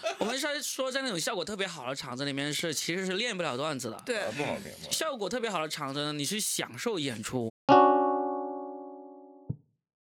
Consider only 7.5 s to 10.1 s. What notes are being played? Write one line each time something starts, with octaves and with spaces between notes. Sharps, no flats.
C#4 D4 F#4